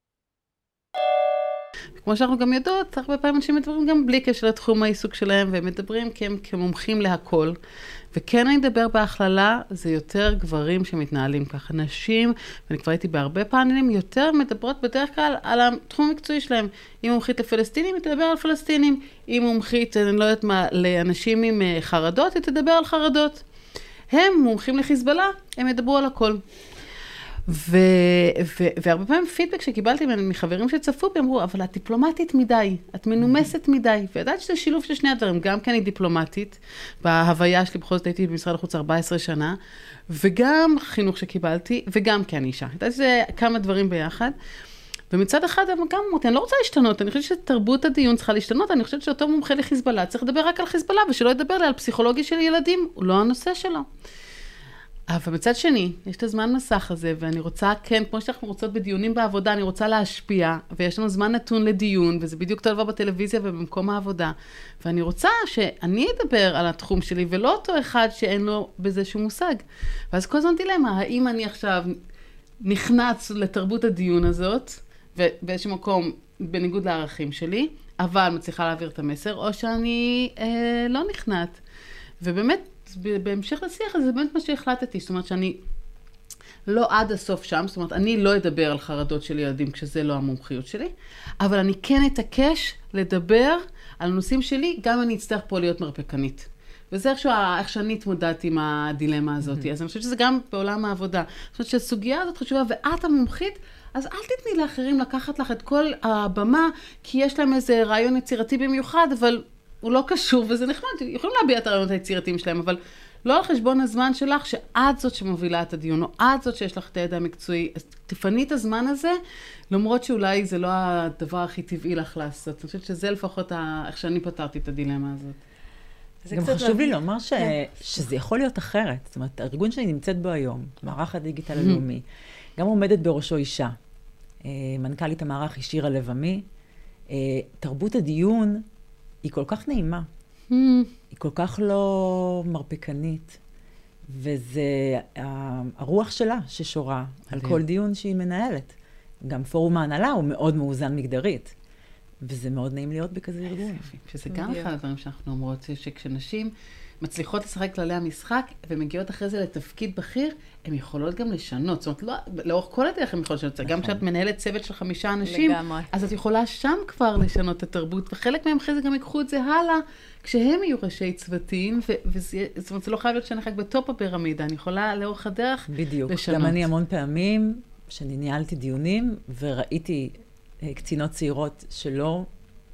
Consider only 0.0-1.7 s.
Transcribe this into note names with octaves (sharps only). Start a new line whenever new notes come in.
D5 D#5 F#5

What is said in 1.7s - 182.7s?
וכמו שאנחנו גם יודעות, הרבה פעמים אנשים מדברים גם בלי קשר לתחום העיסוק שלהם, והם מדברים כי הם כמומחים להכל. וכן אני אדבר בהכללה, זה יותר גברים שמתנהלים ככה. נשים, ואני כבר הייתי בהרבה פאנלים, יותר מדברות בדרך כלל על התחום המקצועי שלהם. אם מומחית לפלסטינים, היא תדבר על פלסטינים. אם מומחית, אני לא יודעת מה, לאנשים עם אה, חרדות, היא תדבר על חרדות. הם מומחים לחיזבאללה, הם ידברו על הכל. ו- ו- והרבה פעמים פידבק שקיבלתי מחברים שצפו בי, אמרו, אבל את דיפלומטית מדי, את מנומסת מדי. וידעת שזה שילוב של שני הדברים, גם כי אני דיפלומטית, בהוויה שלי בכל זאת הייתי במשרד החוץ 14 שנה, וגם חינוך שקיבלתי, וגם כי אני אישה. ידעתי שזה כמה דברים ביחד. ומצד אחד גם אמרתי, אני לא רוצה להשתנות, אני חושבת שתרבות הדיון צריכה להשתנות, אני חושבת שאותו מומחה לחיזבאללה צריך לדבר רק על חיזבאללה, ושלא ידבר לי על פסיכולוגיה של ילדים, הוא לא הנושא שלו. אבל מצד שני, יש את הזמן מסך הזה, ואני רוצה, כן, כמו שאנחנו רוצות בדיונים בעבודה, אני רוצה להשפיע, ויש לנו זמן נתון לדיון, וזה בדיוק אותו דבר בטלוויזיה ובמקום העבודה. ואני רוצה שאני אדבר על התחום שלי, ולא אותו אחד שאין לו בזה שום מושג. ואז כל הזמן דילמה, האם אני עכשיו נכנס לתרבות הדיון הזאת, ובאיזשהו מקום, בניגוד לערכים שלי, אבל מצליחה להעביר את המסר, או שאני אה, לא נכנעת. ובאמת, בהמשך לשיח הזה, זה באמת מה שהחלטתי, זאת אומרת שאני לא עד הסוף שם, זאת אומרת, אני לא אדבר על חרדות של ילדים כשזה לא המומחיות שלי, אבל אני כן אתעקש לדבר על הנושאים שלי, גם אם אני אצטרך פה להיות מרפקנית. וזה איכשהו, איך שאני התמודדתי עם הדילמה הזאת. Mm-hmm. אז אני חושבת שזה גם בעולם העבודה. אני חושבת שהסוגיה הזאת חשובה, ואת המומחית, אז אל תתני לאחרים לקחת לך את כל הבמה, כי יש להם איזה רעיון יצירתי במיוחד, אבל הוא לא קשור, וזה נחמד, יכולים להביע את הרעיונות היצירתיים שלהם, אבל לא על חשבון הזמן שלך, שאת זאת שמובילה את הדיון, או את זאת שיש לך את הידע המקצועי. אז תפני את הזמן הזה, למרות שאולי זה לא הדבר הכי טבעי לך לעשות. אני חושבת שזה לפחות ה... איך שאני פתרתי את הדילמה הזאת. גם חשוב לי לומר ש... כן. שזה יכול להיות אחרת. זאת אומרת, הארגון שאני נמצאת בו היום, מערך הדיגיטל הלאומי, גם עומדת בראשו אישה. אה, מנכ"לית המערך היא שירה לבמי. אה, תרבות הדיון היא כל כך נעימה, mm. היא כל כך לא מרפקנית, וזה הרוח שלה ששורה על כל דיון שהיא מנהלת. גם פורום ההנהלה הוא מאוד מאוזן מגדרית. וזה מאוד נעים להיות בכזה ארגון. שזה גם אחד הדברים שאנחנו אומרות, שכשנשים מצליחות לשחק כללי המשחק, ומגיעות אחרי זה לתפקיד בכיר, הן יכולות גם לשנות. זאת אומרת, לא, לאורך כל הדרך הן יכולות לשנות. נכון. גם כשאת מנהלת צוות של חמישה אנשים, לגמרי. אז את יכולה שם כבר לשנות את התרבות, וחלק מהם אחרי זה גם ייקחו את זה הלאה, כשהם יהיו ראשי צוותים, זאת אומרת, זה לא חייב להיות שאני רק בטופ הפירמידה, אני יכולה לאורך הדרך בדיוק. לשנות. בדיוק, גם אני המון פעמים, שאני ניהלתי דיונים, וראיתי קצינות צעירות שלא